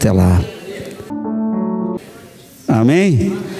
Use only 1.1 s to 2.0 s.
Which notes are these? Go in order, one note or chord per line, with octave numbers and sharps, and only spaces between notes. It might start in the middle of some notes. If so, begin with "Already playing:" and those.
Already playing: A2 D4
A3
F#3
F3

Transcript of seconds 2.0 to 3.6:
Amém?